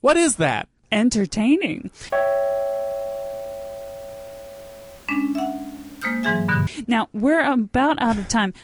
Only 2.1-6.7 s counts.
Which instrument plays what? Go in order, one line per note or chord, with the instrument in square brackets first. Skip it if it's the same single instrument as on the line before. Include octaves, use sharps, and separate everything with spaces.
[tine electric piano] C#5 E5 G5
[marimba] G#3 C#4 D4
E5 F#5
G#3 A#3 C5 D#6 F6 G6
G#2 E3 F#3 G#4 E5 G#5
G2 B2 D3 E3